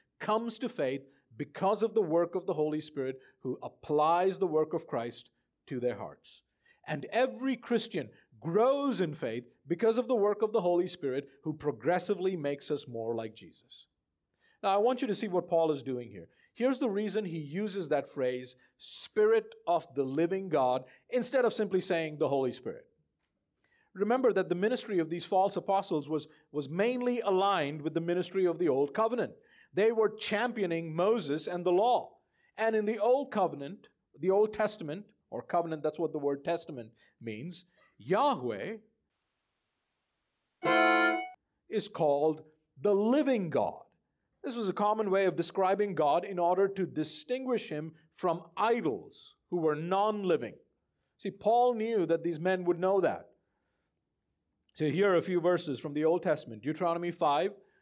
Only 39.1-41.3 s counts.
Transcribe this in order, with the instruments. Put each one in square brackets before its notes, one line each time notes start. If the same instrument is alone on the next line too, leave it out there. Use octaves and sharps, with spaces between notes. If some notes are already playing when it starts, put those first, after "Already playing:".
[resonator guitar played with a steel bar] A3 C5 [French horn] E4 [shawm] F4 [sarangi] F#5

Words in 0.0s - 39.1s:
comes to faith because of the work of the Holy Spirit who applies the work of Christ to their hearts. And every Christian grows in faith because of the work of the Holy Spirit who progressively makes us more like Jesus. Now, I want you to see what Paul is doing here. Here's the reason he uses that phrase, Spirit of the living God, instead of simply saying the Holy Spirit. Remember that the ministry of these false apostles was, was mainly aligned with the ministry of the Old Covenant. They were championing Moses and the law. And in the Old Covenant, the Old Testament, or covenant, that's what the word testament means, Yahweh